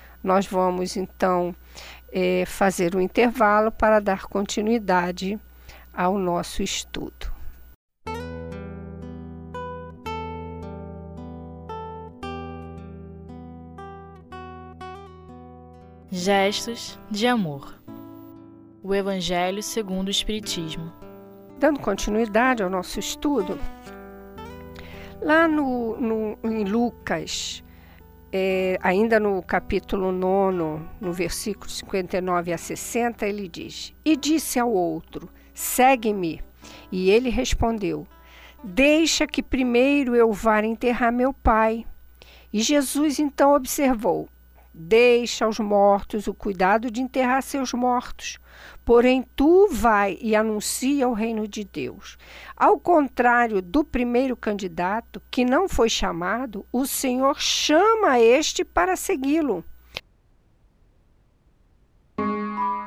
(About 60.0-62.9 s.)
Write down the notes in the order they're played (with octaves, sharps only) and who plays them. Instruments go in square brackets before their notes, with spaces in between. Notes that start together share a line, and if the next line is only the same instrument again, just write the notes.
[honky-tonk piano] G#3 [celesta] C#6
[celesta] B5 D6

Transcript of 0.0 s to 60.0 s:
Nós vamos então é, fazer um intervalo para dar continuidade ao nosso estudo. Gestos de amor. O Evangelho segundo o Espiritismo. Dando continuidade ao nosso estudo, lá no, no em Lucas, é, ainda no capítulo 9, no versículo 59 a 60, ele diz: E disse ao outro: Segue-me. E ele respondeu: Deixa que primeiro eu vá enterrar meu pai. E Jesus então observou: Deixa aos mortos o cuidado de enterrar seus mortos. Porém, tu vai e anuncia o reino de Deus. Ao contrário do primeiro candidato, que não foi chamado, o Senhor chama este para segui-lo.